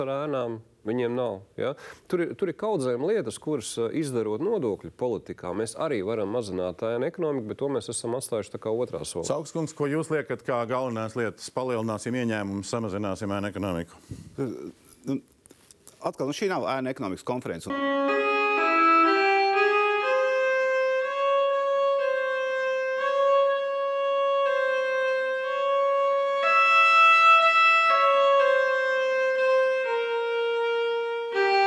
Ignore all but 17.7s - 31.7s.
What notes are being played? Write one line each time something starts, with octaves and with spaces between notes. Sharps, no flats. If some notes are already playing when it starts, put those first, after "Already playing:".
Already playing: C#4
G#4
E4
G4
G#4
C5
C#5
C#5
C5
C#5
C#5
C5
C#5
E5
E5
C#5
C5
C5
A#4
G4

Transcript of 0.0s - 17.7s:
ar ēnām. Viņiem nav. Ja? Tur, ir, tur ir kaudzēm lietas, kuras izdarot nodokļu politikā, mēs arī varam mazināt ēnu ekonomiku, bet to mēs esam atstājuši tā kā otrā solā. Saukskungs, ko jūs liekat kā galvenās lietas? Palielināsim ieņēmumus, samazināsim ēnu ekonomiku. Nu, atkal, nu, šī nav ēna ekonomikas konference.